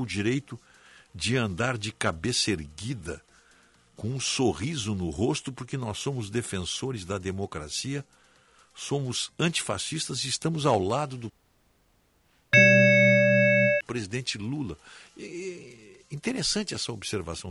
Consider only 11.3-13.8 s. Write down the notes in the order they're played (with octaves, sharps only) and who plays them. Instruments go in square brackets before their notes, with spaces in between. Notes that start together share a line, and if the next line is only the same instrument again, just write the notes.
[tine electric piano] B2 G3 [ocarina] D5 [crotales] G#6 C#7 E7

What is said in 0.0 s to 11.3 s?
o direito de andar de cabeça erguida, com um sorriso no rosto, porque nós somos defensores da democracia, somos antifascistas e estamos ao lado do